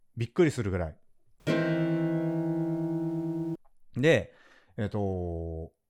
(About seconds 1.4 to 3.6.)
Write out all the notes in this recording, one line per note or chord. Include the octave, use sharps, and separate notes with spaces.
D#3 E3 C4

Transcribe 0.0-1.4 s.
びっくりするぐらい。